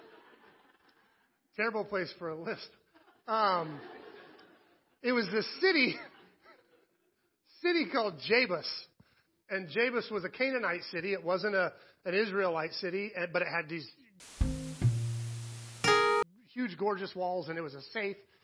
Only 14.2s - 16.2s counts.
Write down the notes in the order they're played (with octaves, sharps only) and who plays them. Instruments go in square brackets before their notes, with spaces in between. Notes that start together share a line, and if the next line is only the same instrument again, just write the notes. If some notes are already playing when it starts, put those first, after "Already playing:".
[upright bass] D#3 C4
A#2
[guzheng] G#4 A#4